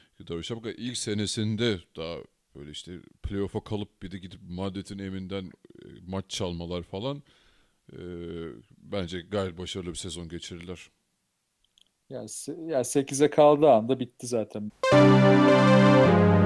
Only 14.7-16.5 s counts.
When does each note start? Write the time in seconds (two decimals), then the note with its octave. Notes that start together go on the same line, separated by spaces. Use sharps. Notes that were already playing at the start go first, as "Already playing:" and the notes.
14.83 C5
14.92 C3 G3 D4 D5
15.48 C5
15.58 D5
15.67 C5
15.86 D5
16.04 G2 F3 G#3